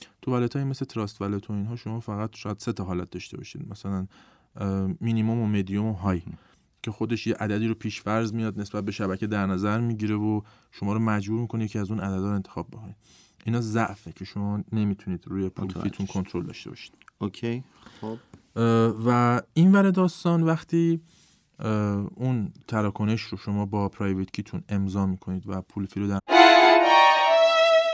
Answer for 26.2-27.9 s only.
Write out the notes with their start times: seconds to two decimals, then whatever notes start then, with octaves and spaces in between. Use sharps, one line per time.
26.30 E4 F4 G#4 F#5 A5
26.81 D5 D#5 G5 A#5 C#6
27.28 E5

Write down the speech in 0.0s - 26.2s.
تو ولت های مثل تراست ولت و اینها شما فقط شاید سه تا حالت داشته باشید. مثلا مینیمم و مدیوم و high که خودش یه عددی رو پیش فرض میاد نسبت به شبکه در نظر می‌گیره و شما رو مجبور می‌کنه که از اون عددا رو انتخاب بکنید اینا ضعفه که شما نمی‌تونید روی پول fee تون کنترل داشته باشید. okay. خب. و این ور داستان وقتی اون تراکنش رو شما با private key تون امضا می‌کنید و پول fee رو در